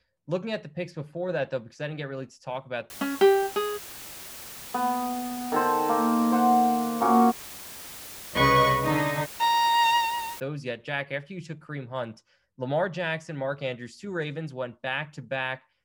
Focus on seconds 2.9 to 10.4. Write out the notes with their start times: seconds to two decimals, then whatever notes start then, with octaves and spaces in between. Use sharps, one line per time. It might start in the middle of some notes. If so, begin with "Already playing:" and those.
3.01 C#4
3.21 G4
3.56 G#4
4.74 B3
5.52 D#3 A4 C5
5.89 A#3
6.32 C5 F#5
7.01 A#2 A#3 C#4 F#4
8.35 C2 C#3 B4 D#5 C#6
8.84 D3 D#4
9.41 A#5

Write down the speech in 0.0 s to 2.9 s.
Looking at the picks before that, though, because I didn't get really to talk about